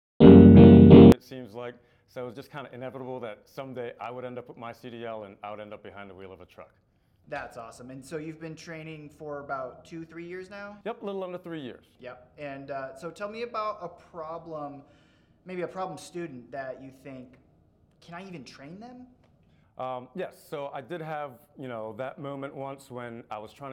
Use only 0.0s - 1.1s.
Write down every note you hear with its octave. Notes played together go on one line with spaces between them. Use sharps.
F#2 C#3 E3 G3 A#3
F#2 C#3 E3 G3 A#3
C#3 E3 G3 A#3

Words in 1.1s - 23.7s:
It seems like so. It was just kind of inevitable that someday I would end up with my CDL and I would end up behind the wheel of a truck. That's awesome. And so you've been training for about two, three years now? Yep, a little under three years. Yep. And uh, so tell me about a problem, maybe a problem student that you think, can I even train them? Um, yes, so I did have, you know, that moment once when I was trying